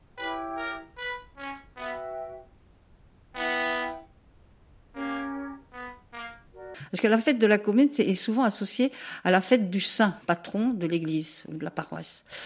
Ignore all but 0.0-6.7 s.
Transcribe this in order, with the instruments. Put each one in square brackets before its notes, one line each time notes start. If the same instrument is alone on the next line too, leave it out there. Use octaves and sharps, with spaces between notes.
[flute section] E4 G4 C#5 G5 [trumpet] B4
[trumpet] A#4
B4
C#4
[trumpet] B3 [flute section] F#4 B4 E5 G5
[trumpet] B3 [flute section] E4 B4 E5 G5
[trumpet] A#3 [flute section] C#4 G4 A#4
[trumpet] B3
A#3
[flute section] F#4 A#4 D5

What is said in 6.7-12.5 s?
Parce que la fête de la commune est souvent associée à la fête du saint, patron de l'église ou de la paroisse.